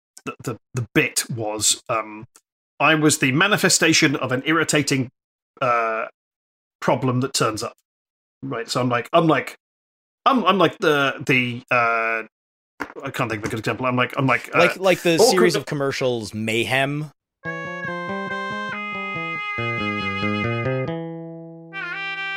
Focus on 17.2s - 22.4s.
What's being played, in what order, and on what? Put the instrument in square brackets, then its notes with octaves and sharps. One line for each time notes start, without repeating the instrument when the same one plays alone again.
[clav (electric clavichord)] E3 [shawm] C#5
[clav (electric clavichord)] F3
[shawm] C#5
[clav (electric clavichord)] F3 [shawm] C5
[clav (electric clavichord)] G3
[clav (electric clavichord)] G3 [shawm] C5
[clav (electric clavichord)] G#3
[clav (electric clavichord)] G#3 [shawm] G#4
[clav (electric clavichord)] G3
E3
A#2
G#2
G2
G#2
A#2
C3
E3
[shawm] G4
F4
G4
G4